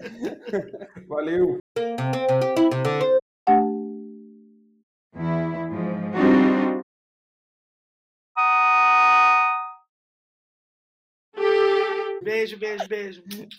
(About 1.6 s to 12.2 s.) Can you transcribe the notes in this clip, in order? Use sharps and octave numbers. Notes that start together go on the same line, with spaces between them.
A#3
C3
C4
C3
G4
E4
C3
D3
C5
A3 D4 G4 F#5 A5
E2 E4
G#2 F3
G3 C4 D4 D#4 F4 F#4
F#5 A#5 D#6
G4 A4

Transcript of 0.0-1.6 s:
Valeu.